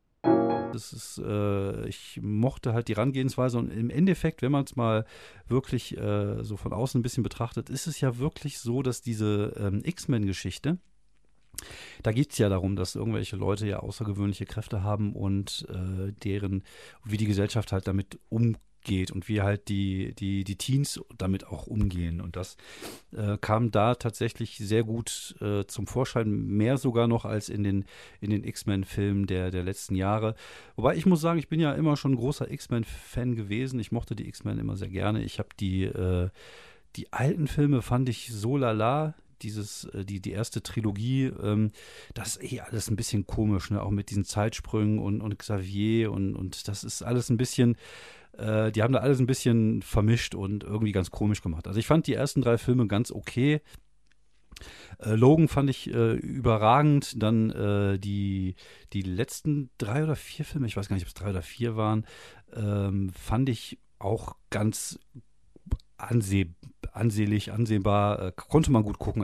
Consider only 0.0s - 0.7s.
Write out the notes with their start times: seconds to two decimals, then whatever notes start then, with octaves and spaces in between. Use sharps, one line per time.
0.24 A#2 F#3 A#3 C#4 E4 G#5
0.50 G#5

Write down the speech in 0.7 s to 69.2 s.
Es ist, äh, ich mochte halt die Herangehensweise und im Endeffekt, wenn man es mal wirklich äh, so von außen ein bisschen betrachtet, ist es ja wirklich so, dass diese ähm, X-Men-Geschichte, da geht es ja darum, dass irgendwelche Leute ja außergewöhnliche Kräfte haben und äh, deren, wie die Gesellschaft halt damit umgeht geht und wie halt die, die, die Teens damit auch umgehen. Und das äh, kam da tatsächlich sehr gut äh, zum Vorschein, mehr sogar noch als in den, in den X-Men-Filmen der, der letzten Jahre. Wobei ich muss sagen, ich bin ja immer schon großer X-Men-Fan gewesen. Ich mochte die X-Men immer sehr gerne. Ich habe die, äh, die alten Filme fand ich so lala dieses, äh, die, die erste Trilogie, ähm, das ist eh alles ein bisschen komisch, ne? Auch mit diesen Zeitsprüngen und, und Xavier und, und das ist alles ein bisschen, äh, die haben da alles ein bisschen vermischt und irgendwie ganz komisch gemacht. Also ich fand die ersten drei Filme ganz okay. Äh, Logan fand ich äh, überragend. Dann äh, die, die letzten drei oder vier Filme, ich weiß gar nicht, ob es drei oder vier waren, ähm, fand ich auch ganz anseh ansehlich, ansehbar. Äh, konnte man gut gucken.